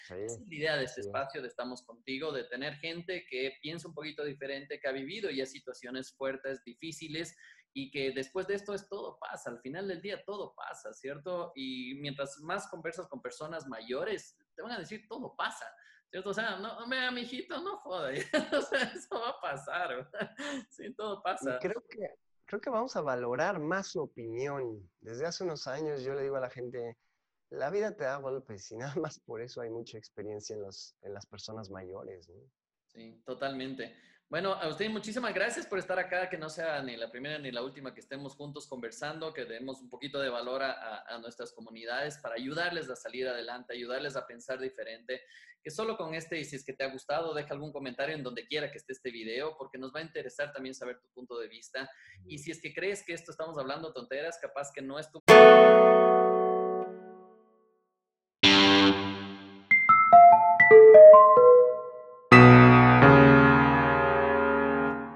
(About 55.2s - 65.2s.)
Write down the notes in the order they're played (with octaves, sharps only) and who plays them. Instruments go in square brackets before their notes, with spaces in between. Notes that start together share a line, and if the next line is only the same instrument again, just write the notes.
[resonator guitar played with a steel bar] F#3 A3 B3
[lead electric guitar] G2
[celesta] C7
E6
F5
A5
B6
A4
D#5
C6
B4
[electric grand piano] B1 B2 D#6 B6 E7
D#2 C#3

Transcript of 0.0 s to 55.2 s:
Esa es la idea de este espacio de Estamos Contigo, de tener gente que piensa un poquito diferente, que ha vivido ya situaciones fuertes, difíciles, y que después de esto es todo pasa, al final del día todo pasa, ¿cierto? Y mientras más conversas con personas mayores, te van a decir todo pasa, ¿cierto? O sea, no, me mi hijito, no joda, o sea, eso va a pasar, sí, todo pasa. creo que, creo que vamos a valorar más su opinión. Desde hace unos años yo le digo a la gente, la vida te da golpes y nada más por eso hay mucha experiencia en, los, en las personas mayores, ¿no? Sí, totalmente. Bueno, a usted muchísimas gracias por estar acá, que no sea ni la primera ni la última que estemos juntos conversando, que demos un poquito de valor a, a, nuestras comunidades para ayudarles a salir adelante, ayudarles a pensar diferente, que solo con este, y si es que te ha gustado, deja algún comentario en donde quiera que esté este video, porque nos va a interesar también saber tu punto de vista. Y si es que crees que esto estamos hablando tonteras, capaz que no es tu